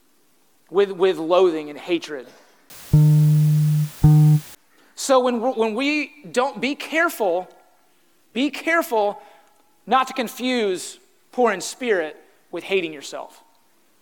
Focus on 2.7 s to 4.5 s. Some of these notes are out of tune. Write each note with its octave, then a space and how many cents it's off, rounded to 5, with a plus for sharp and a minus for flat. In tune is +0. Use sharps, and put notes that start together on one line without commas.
D#3 -45
D#3 -45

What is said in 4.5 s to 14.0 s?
so when, when we don't, be careful, be careful not to confuse poor in spirit with hating yourself.